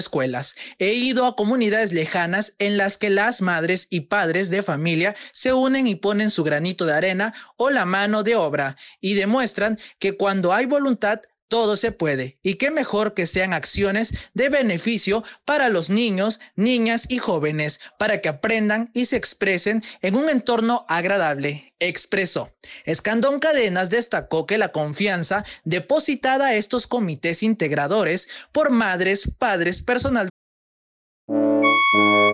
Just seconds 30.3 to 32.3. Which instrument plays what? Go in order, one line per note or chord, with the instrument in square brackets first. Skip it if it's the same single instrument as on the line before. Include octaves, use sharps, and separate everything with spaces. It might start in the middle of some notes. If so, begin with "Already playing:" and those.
[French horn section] A2 D4
[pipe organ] C#6
[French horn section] G#2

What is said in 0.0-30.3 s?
escuelas. He ido a comunidades lejanas en las que las madres y padres de familia se unen y ponen su granito de arena o la mano de obra y demuestran que cuando hay voluntad todo se puede. Y qué mejor que sean acciones de beneficio para los niños, niñas y jóvenes, para que aprendan y se expresen en un entorno agradable, expresó. Escandón Cadenas destacó que la confianza depositada a estos comités integradores por madres, padres, personal